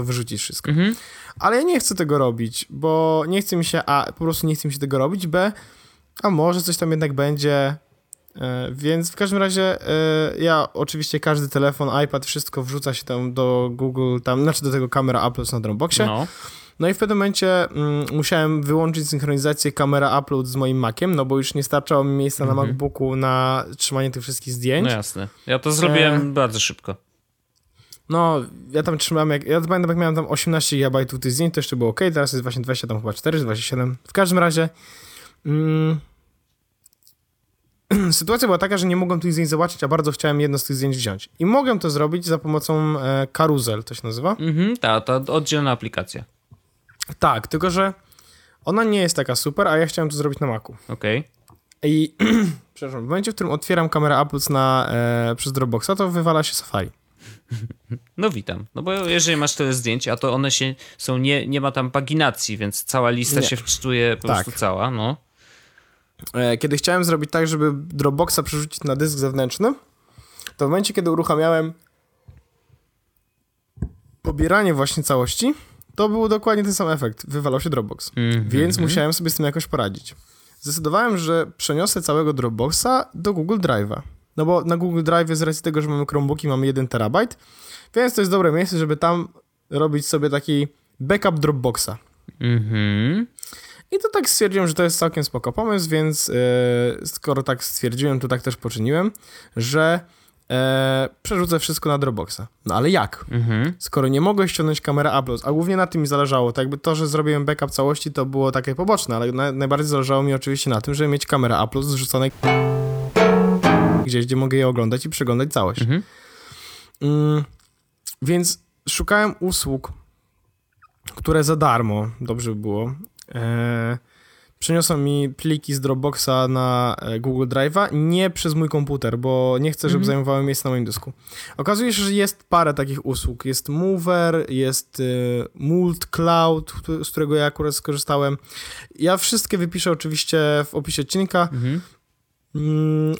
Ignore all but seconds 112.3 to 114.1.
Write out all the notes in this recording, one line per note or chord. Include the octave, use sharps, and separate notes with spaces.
C3 A4 F#5
F#3 A4 A#4 D5 E5
F2 A2 E3 D#4 G#4 G5